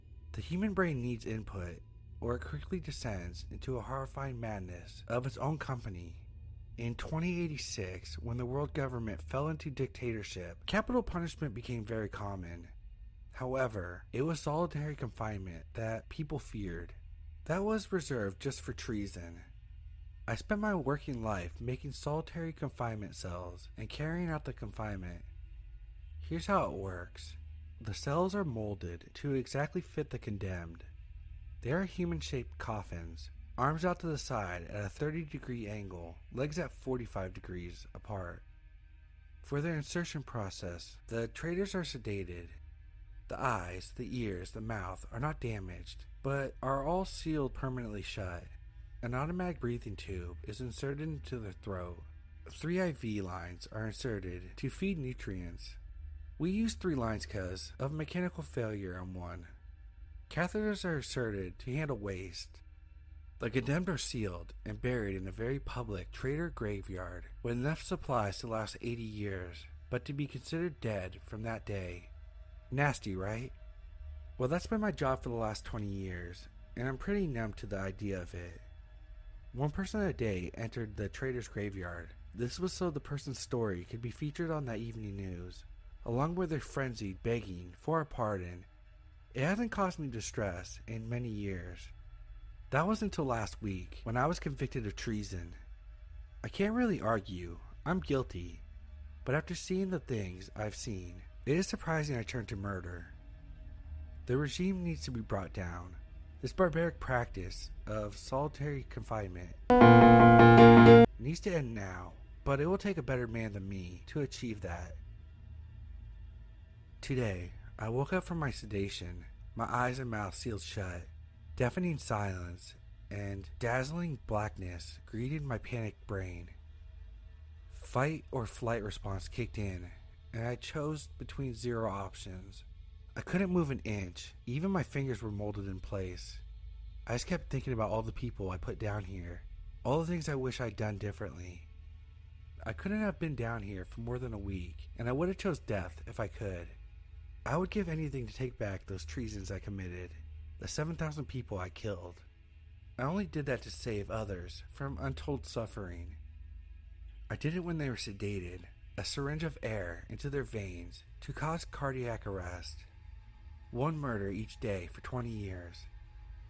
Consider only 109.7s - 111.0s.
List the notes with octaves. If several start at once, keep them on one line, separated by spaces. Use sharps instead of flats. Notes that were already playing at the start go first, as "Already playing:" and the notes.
Already playing: B3
A#2
A#2
A#2
A#2
A#2 A#3
A#2
A#3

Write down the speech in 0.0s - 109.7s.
The human brain needs input, or it quickly descends into a horrifying madness of its own company. In 2086, when the world government fell into dictatorship, capital punishment became very common. However, it was solitary confinement that people feared. That was reserved just for treason. I spent my working life making solitary confinement cells and carrying out the confinement. Here's how it works the cells are molded to exactly fit the condemned. They are human shaped coffins, arms out to the side at a 30 degree angle, legs at 45 degrees apart. For their insertion process, the traitors are sedated. The eyes, the ears, the mouth are not damaged, but are all sealed permanently shut. An automatic breathing tube is inserted into the throat. Three IV lines are inserted to feed nutrients. We use three lines because of mechanical failure on one. Catheters are inserted to handle waste. The condemned are sealed and buried in a very public traitor graveyard with enough supplies to last 80 years, but to be considered dead from that day. Nasty, right? Well, that's been my job for the last 20 years, and I'm pretty numb to the idea of it. One person a day entered the traitor's graveyard. This was so the person's story could be featured on that evening news, along with their frenzied begging for a pardon. It hasn't caused me distress in many years. That was until last week when I was convicted of treason. I can't really argue, I'm guilty, but after seeing the things I've seen, it is surprising I turned to murder. The regime needs to be brought down. This barbaric practice of solitary confinement